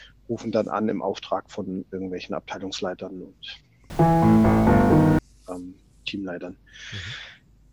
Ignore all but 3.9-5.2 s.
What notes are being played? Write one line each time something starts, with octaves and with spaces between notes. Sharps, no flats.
E3
A2
A1
G1
D#3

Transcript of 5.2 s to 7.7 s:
ähm, Teamleitern. Mhm.